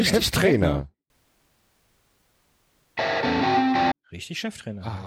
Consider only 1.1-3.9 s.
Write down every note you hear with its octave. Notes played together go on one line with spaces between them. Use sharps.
A#4 C5 C#5 E5
E2 A#2 A3 B3 C#4 A4
C4 F#4 G5
C4
E2 C4 F4 D5 G5